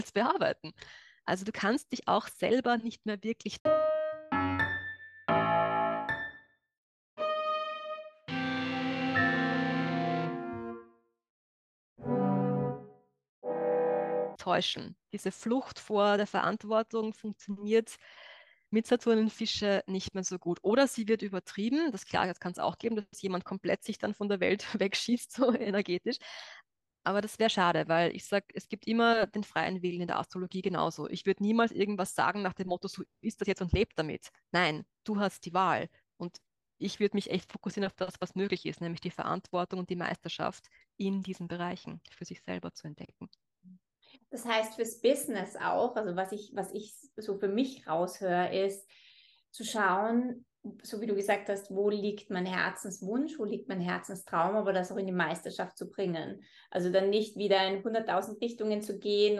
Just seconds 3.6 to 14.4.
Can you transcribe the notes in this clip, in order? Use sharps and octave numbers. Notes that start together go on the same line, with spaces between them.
D#4
F#2
A6
A1
A6
D#5
E3 C4 G4
A#3 F4 E6 A6 A#6
C#3 G3 B3
D3 E3 G3 B3 C#4 D#4